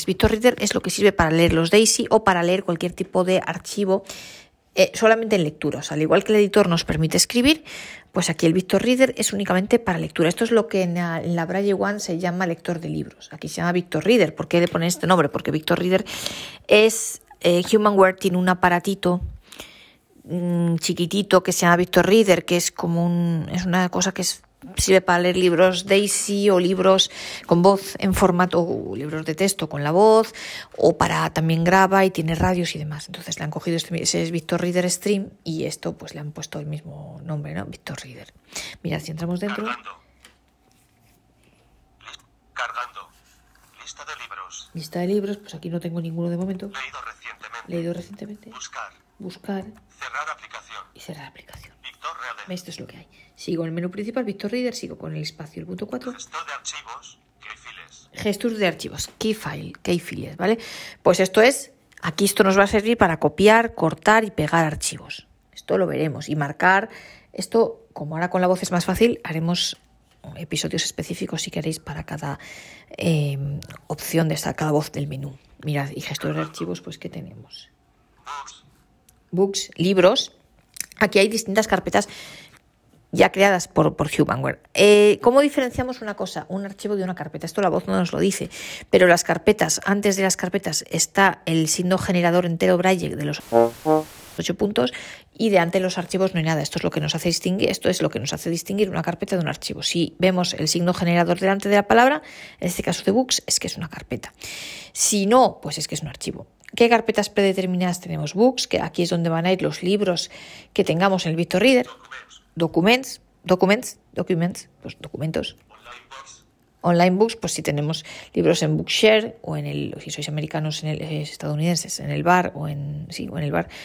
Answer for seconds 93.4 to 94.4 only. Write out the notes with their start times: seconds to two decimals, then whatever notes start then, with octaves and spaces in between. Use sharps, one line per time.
93.53 A#2
93.86 D#3